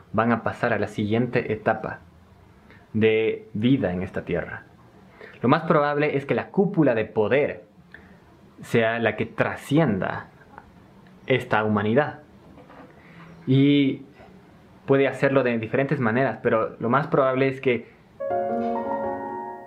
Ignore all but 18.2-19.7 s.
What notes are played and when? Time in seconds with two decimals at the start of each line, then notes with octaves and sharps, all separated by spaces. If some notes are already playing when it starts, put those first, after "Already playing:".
Already playing: C#5 D#5
18.30 F#4 F5
18.49 A#3 F5
18.67 C#5
18.75 A#5
18.85 C#4
18.91 A#5
19.03 F#4 G#5